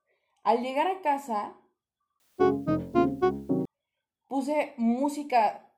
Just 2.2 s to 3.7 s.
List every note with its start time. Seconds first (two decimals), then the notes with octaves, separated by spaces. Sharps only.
2.39 F#2 C#3 G#3 F#4
2.67 F1 D#4
2.94 D#2 C#3 G#3 C4 F4
3.22 C#2 F#4
3.49 C3 D#3 F#3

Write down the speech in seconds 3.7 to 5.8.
puse música